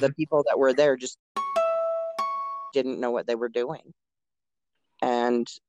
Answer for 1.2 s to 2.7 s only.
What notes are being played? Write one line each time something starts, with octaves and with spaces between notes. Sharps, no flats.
C#6
E5
C#6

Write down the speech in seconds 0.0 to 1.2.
the people that were there just